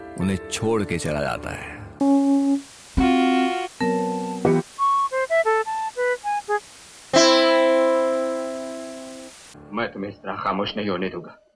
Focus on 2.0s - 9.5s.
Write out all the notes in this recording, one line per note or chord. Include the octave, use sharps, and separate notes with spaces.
C#4
C4 F4 F#4
F#3 B3 C4 A#4 A5
E3 F#3 B3 F4 G4 G5 C#7
C#6
C5
E5
A4
A5
B4
G#5
G#4
C4 E4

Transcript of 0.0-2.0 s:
उन्हें छोड़ के चला जाता है।